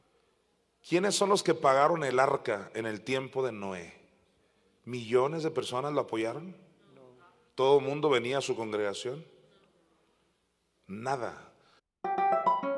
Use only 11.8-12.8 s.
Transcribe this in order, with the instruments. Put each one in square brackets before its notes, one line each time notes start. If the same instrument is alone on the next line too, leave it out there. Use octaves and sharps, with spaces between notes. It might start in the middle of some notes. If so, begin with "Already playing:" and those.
[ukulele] G4
G4
E5
B5
C#4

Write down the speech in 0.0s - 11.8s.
¿Quiénes son los que pagaron el arca en el tiempo de Noé? ¿Millones de personas lo apoyaron? ¿Todo el mundo venía a su congregación? Nada.